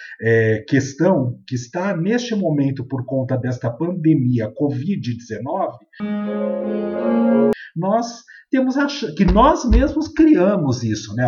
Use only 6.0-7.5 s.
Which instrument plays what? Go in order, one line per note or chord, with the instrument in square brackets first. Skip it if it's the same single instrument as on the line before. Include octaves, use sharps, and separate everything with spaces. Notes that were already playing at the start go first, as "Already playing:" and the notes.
Already playing: [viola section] G#3
[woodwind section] F3 C#4
[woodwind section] F2 [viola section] G#3
[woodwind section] F3 C#4 [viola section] A#3
[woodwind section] C#3